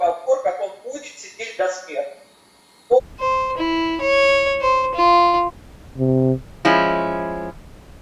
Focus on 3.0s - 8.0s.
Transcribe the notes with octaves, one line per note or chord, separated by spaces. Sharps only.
C5
E4
C#5
C5
F4
C3
F3 G#3 C#4 E4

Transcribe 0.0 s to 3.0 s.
оговорка, он будет сидеть до смерти. Но